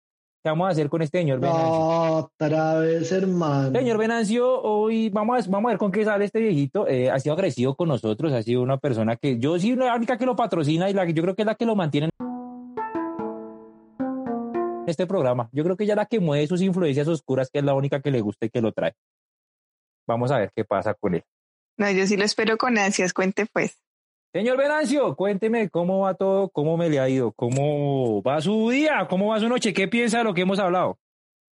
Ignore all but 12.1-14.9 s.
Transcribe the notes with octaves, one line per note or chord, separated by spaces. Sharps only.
B3
A4
E4
A3
C4
A#3
F4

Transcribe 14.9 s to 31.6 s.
este programa. Yo creo que ella es la que mueve sus influencias oscuras, que es la única que le gusta y que lo trae. Vamos a ver qué pasa con él. No, yo sí lo espero con ansias, cuente pues. Señor Venancio, cuénteme cómo va todo, cómo me le ha ido, cómo va su día, cómo va su noche, qué piensa de lo que hemos hablado.